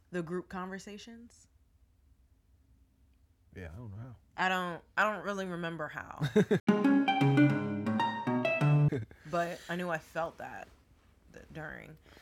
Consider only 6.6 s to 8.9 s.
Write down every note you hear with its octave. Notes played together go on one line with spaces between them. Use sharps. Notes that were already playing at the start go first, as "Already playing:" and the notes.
G#3
C#4
G5
C#3
D4
G#2
A2
A#5
B2
E5
D3